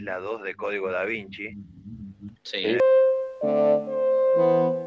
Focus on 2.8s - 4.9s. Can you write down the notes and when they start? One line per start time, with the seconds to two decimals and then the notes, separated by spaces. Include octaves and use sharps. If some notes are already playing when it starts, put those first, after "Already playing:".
Already playing: C5
3.42 D3 A3 C4 D5
3.87 C5
4.34 E3 B3